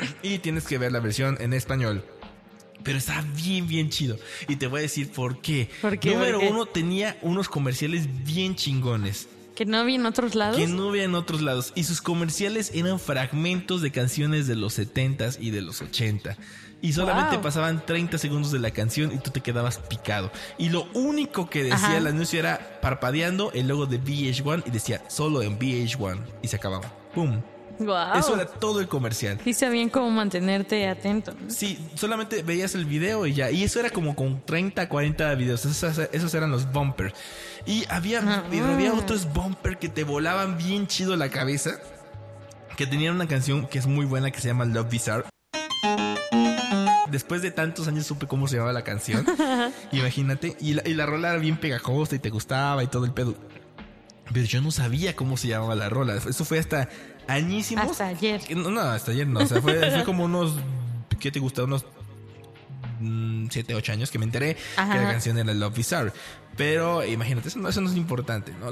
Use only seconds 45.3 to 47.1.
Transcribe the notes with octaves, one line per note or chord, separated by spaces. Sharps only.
D#4
C6
G#3
G#2
D5
A#2
D#4
B3
G3
G#4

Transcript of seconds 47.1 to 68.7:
Después de tantos años supe cómo se llamaba la canción. Imagínate. Y la, y la rola era bien pegajosa y te gustaba y todo el pedo. Pero yo no sabía cómo se llamaba la rola. Eso fue hasta añísimos. Hasta ayer. No, no, hasta ayer no. O sea, fue, fue como unos. ¿Qué te gusta? Unos 7, 8 años que me enteré Ajá. que la canción era Love Bizarre. Pero imagínate, eso no, eso no es lo importante. ¿no?